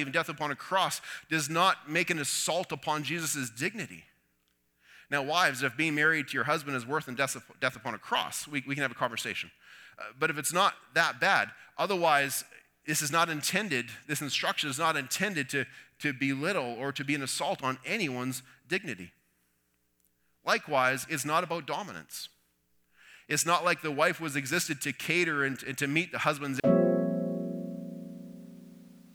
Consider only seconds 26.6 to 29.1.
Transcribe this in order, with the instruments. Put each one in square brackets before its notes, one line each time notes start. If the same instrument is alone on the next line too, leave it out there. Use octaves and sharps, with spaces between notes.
[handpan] F3 G3 A#3 C4 C#5 E5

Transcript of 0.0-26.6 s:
even death upon a cross, does not make an assault upon Jesus' dignity. Now, wives, if being married to your husband is worse than death, death upon a cross, we, we can have a conversation. Uh, but if it's not that bad, otherwise, this is not intended, this instruction is not intended to, to belittle or to be an assault on anyone's dignity. Likewise, it's not about dominance. It's not like the wife was existed to cater and, and to meet the husband's